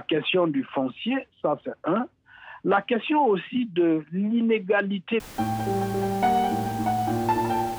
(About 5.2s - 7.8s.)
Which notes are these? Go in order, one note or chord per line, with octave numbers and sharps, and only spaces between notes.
A2 G5
G5
G3
G5
G3
G5
A#3 F#5
G5
A2
G5
A2
F#5
A#2 G5
A5
A#2
A5
G5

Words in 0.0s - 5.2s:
question du foncier, ça c'est un. La question aussi de l'inégalité